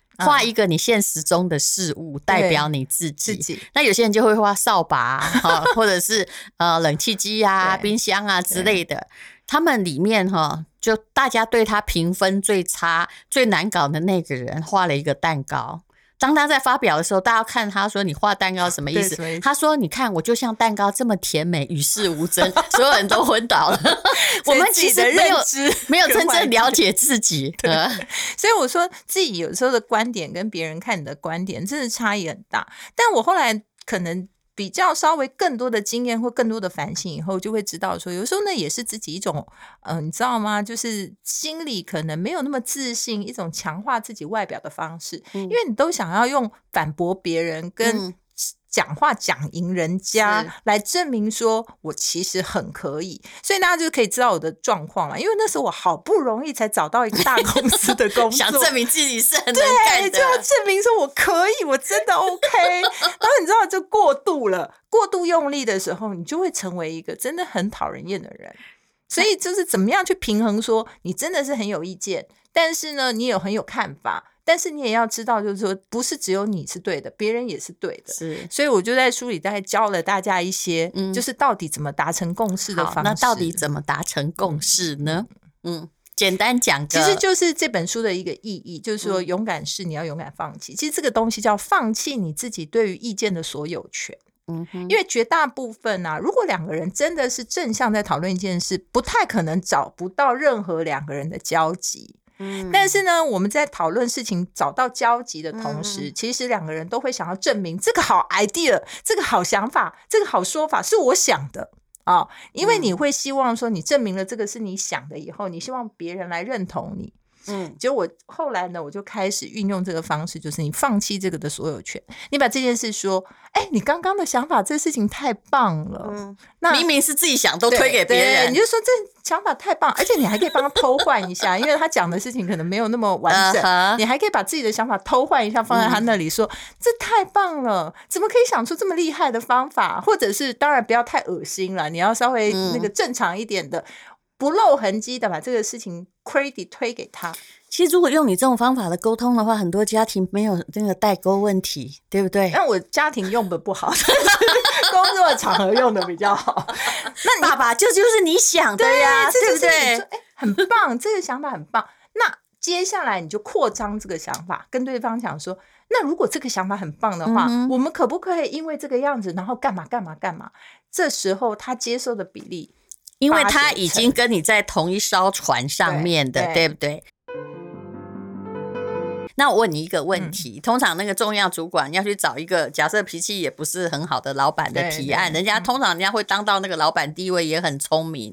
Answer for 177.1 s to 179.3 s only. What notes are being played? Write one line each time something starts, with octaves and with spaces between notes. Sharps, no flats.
B4
D3 C5
F3
G2
G2
G2
G2
A4
D3 B4
G2 B4
A4
F3 B4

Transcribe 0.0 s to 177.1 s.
画一个你现实中的事物，嗯、代表你自己。自己。那有些人就会画扫把啊， 或者是呃冷气机啊、冰箱啊之类的。他们里面哈，就大家对他评分最差、最难搞的那个人画了一个蛋糕。当他在发表的时候，大家看他说：“你画蛋糕什么意思？”他说：“你看，我就像蛋糕这么甜美，与世无争。”所有人都昏倒了。我们其实没有没有真正了解自己。对，所以我说自己有时候的观点跟别人看你的观点真的差异很大。但我后来可能。比较稍微更多的经验或更多的反省以后，就会知道说，有时候呢也是自己一种，嗯、呃，你知道吗？就是心里可能没有那么自信，一种强化自己外表的方式，嗯、因为你都想要用反驳别人跟。嗯讲话讲赢人家，来证明说我其实很可以，所以大家就可以知道我的状况了。因为那时候我好不容易才找到一个大公司的工作， 想证明自己是很能干的，对，就要证明说我可以，我真的 OK。然后你知道，就过度了，过度用力的时候，你就会成为一个真的很讨人厌的人。所以就是怎么样去平衡，说你真的是很有意见，但是呢，你有很有看法。但是你也要知道，就是说，不是只有你是对的，别人也是对的。是，所以我就在书里大概教了大家一些，嗯，就是到底怎么达成共识的方式。那到底怎么达成共识呢？嗯，简单讲，其实就是这本书的一个意义，就是说勇敢是你要勇敢放弃。其实这个东西叫放弃你自己对于意见的所有权。嗯，因为绝大部分啊，如果两个人真的是正向在讨论一件事，不太可能找不到任何两个人的交集。嗯，但是呢，我们在讨论事情找到交集的同时，其实两个人都会想要证明这个好 idea，这个好想法，这个好说法是我想的。啊，因为你会希望说，你证明了这个是你想的以后，你希望别人来认同你。嗯，结果我后来呢，我就开始运用这个方式，就是你放弃这个的所有权，你把这件事说，哎，你刚刚的想法，这事情太棒了。嗯，那明明是自己想，都推给别人，你就说这 想法太棒，而且你还可以帮他偷换一下，因为他讲的事情可能没有那么完整，uh huh. 你还可以把自己的想法偷换一下，放在他那里说，说、嗯、这太棒了，怎么可以想出这么厉害的方法？或者是当然不要太恶心了，你要稍微那个正常一点的。嗯 不露痕迹的把这个事情 credit 推给他。其实如果用你这种方法的沟通的话，很多家庭没有那个代沟问题，对不对？那我家庭用的不好，工作场合用的比较好。那爸爸就就是你想的呀，对不对？哎，很棒，这个想法很棒。那接下来你就扩张这个想法，跟对方讲说：那如果这个想法很棒的话，嗯、我们可不可以因为这个样子，然后干嘛干嘛干嘛？这时候他接受的比例。因为他已经跟你在同一艘船上面的，对，对不对？